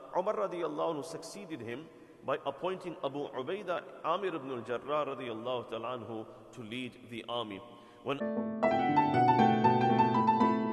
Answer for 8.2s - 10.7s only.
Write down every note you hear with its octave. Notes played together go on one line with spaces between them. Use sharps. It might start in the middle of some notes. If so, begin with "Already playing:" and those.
Already playing: A3 D5
A3
A3 E5
G5
F#5
D3
A5
B2 F#5
A5
A3 G5
B2 A5
G5
A3
A5
A3 B5
A5
A3 B5